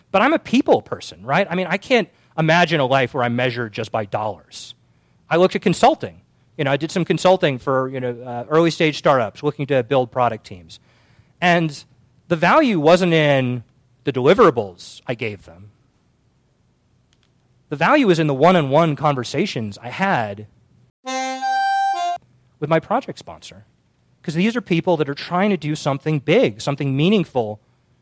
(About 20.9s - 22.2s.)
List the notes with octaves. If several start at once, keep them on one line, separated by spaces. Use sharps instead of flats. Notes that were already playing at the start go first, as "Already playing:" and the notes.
C4
G5
F4